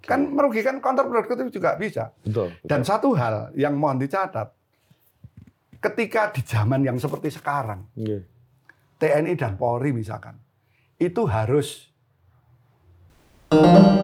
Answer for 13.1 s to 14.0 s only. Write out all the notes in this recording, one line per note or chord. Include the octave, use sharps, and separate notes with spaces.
D#3
F3
G3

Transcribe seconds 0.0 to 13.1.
Kan merugikan counterproductive juga bisa. betul. Dan satu hal yang mohon dicatat, ketika di zaman yang seperti sekarang, Iya. TNI dan Polri misalkan, itu harus